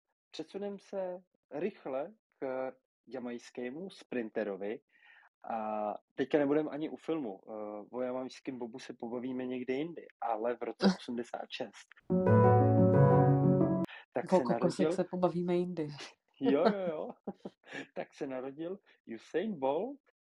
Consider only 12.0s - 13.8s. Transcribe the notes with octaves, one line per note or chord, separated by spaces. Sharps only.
F#3
A2 B4
F#4
C#4
F#3
C#3 B4
F#4
C#4
F#3
E4